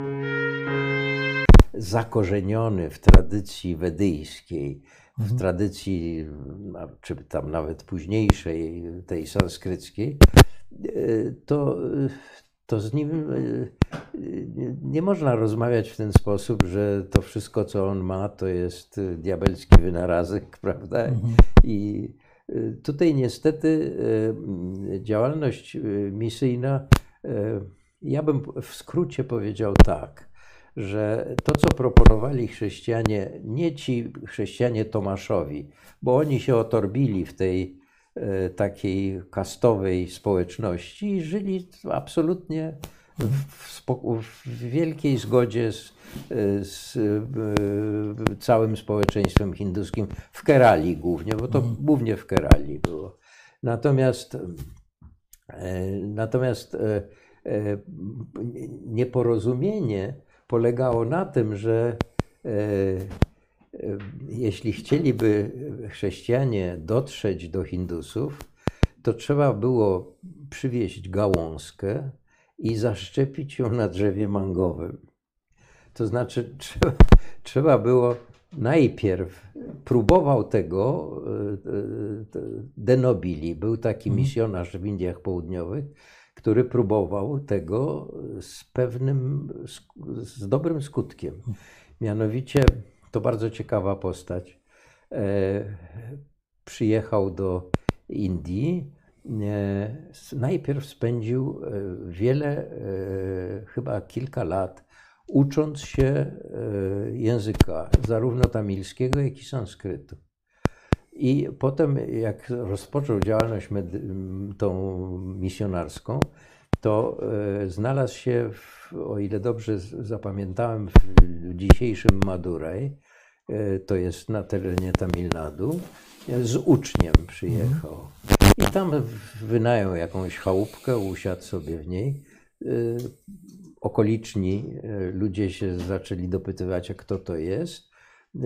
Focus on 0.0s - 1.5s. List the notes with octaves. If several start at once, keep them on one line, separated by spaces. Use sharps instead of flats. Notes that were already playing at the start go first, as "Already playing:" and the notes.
Already playing: C#3
A#4
C#3 C5